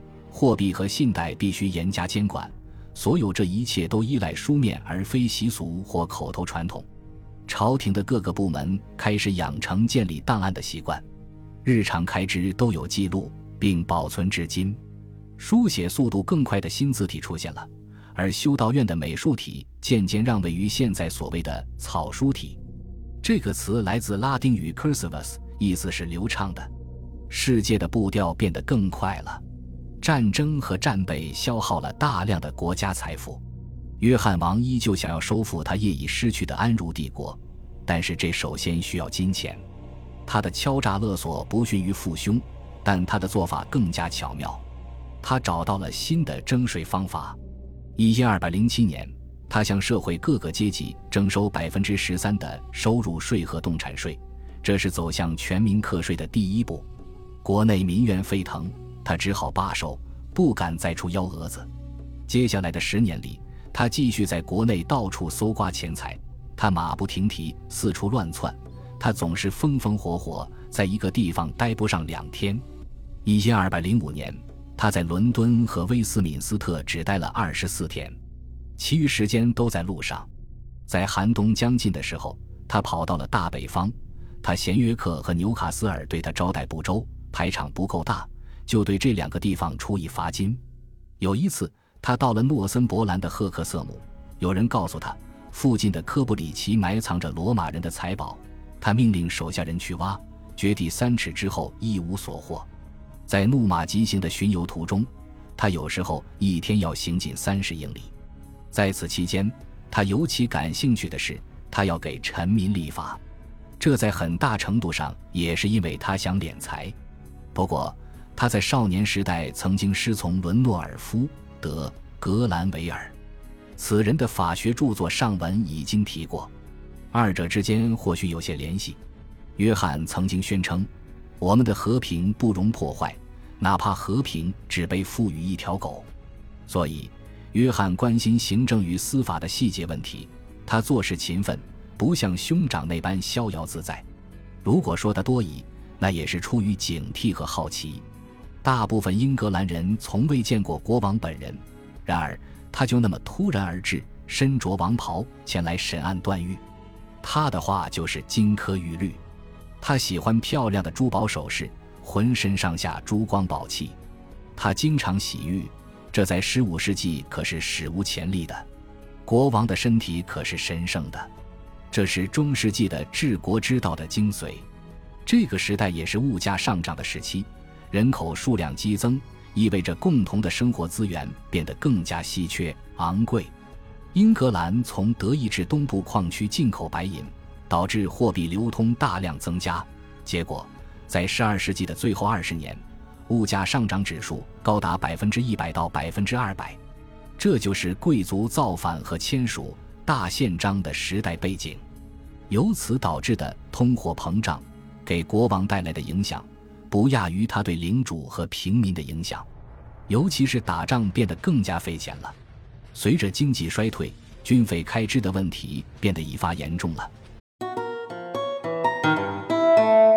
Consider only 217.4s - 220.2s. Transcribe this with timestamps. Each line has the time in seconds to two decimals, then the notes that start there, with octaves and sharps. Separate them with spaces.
217.61 F#4
217.77 A#4
218.10 F3
218.35 C#5
218.64 E3
218.84 A#5
219.04 D#3
219.16 G2
219.50 E4
219.77 A3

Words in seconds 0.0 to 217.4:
货币和信贷必须严加监管。所有这一切都依赖书面而非习俗或口头传统。朝廷的各个部门开始养成建立档案的习惯，日常开支都有记录并保存至今。书写速度更快的新字体出现了，而修道院的美术体渐渐让位于现在所谓的草书体。这个词来自拉丁语 cursivus，意思是流畅的。世界的步调变得更快了。战争和战备消耗了大量的国家财富，约翰王依旧想要收复他业已失去的安茹帝国，但是这首先需要金钱。他的敲诈勒索不逊于父兄，但他的做法更加巧妙。他找到了新的征税方法。一千二百零七年，他向社会各个阶级征收百分之十三的收入税和动产税，这是走向全民课税的第一步。国内民怨沸腾。他只好罢手，不敢再出幺蛾子。接下来的十年里，他继续在国内到处搜刮钱财。他马不停蹄，四处乱窜。他总是风风火火，在一个地方待不上两天。一千二百零五年，他在伦敦和威斯敏斯特只待了二十四天，其余时间都在路上。在寒冬将近的时候，他跑到了大北方。他嫌约克和纽卡斯尔对他招待不周，排场不够大。就对这两个地方处以罚金。有一次，他到了诺森伯兰的赫克瑟姆，有人告诉他，附近的科布里奇埋藏着罗马人的财宝。他命令手下人去挖，掘地三尺之后一无所获。在怒马疾行的巡游途中，他有时候一天要行进三十英里。在此期间，他尤其感兴趣的是，他要给臣民立法。这在很大程度上也是因为他想敛财。不过，他在少年时代曾经师从伦诺尔夫·德·格兰维尔，此人的法学著作上文已经提过，二者之间或许有些联系。约翰曾经宣称：“我们的和平不容破坏，哪怕和平只被赋予一条狗。”所以，约翰关心行政与司法的细节问题。他做事勤奋，不像兄长那般逍遥自在。如果说他多疑，那也是出于警惕和好奇。大部分英格兰人从未见过国王本人，然而他就那么突然而至，身着王袍前来审案断狱。他的话就是金科玉律。他喜欢漂亮的珠宝首饰，浑身上下珠光宝气。他经常洗浴，这在十五世纪可是史无前例的。国王的身体可是神圣的，这是中世纪的治国之道的精髓。这个时代也是物价上涨的时期。人口数量激增，意味着共同的生活资源变得更加稀缺、昂贵。英格兰从德意志东部矿区进口白银，导致货币流通大量增加。结果，在十二世纪的最后二十年，物价上涨指数高达百分之一百到百分之二百。这就是贵族造反和签署大宪章的时代背景。由此导致的通货膨胀，给国王带来的影响。不亚于他对领主和平民的影响，尤其是打仗变得更加费钱了。随着经济衰退，军费开支的问题变得愈发严重了。